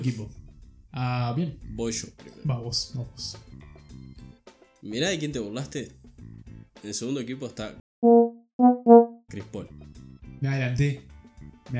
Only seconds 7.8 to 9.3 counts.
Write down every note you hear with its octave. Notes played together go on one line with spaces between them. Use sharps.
A#3
B3
A#3